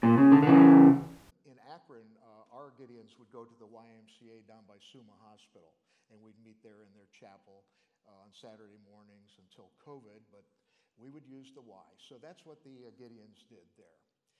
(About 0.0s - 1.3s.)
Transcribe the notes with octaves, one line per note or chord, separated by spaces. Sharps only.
A#2
C#3
D3
D3
C#3 E3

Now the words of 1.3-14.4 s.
in Akron, uh, our Gideons would go to the YMCA down by Summa Hospital, and we'd meet there in their chapel on Saturday mornings until COVID, but we would use the Y. So that's what the uh, Gideons did there.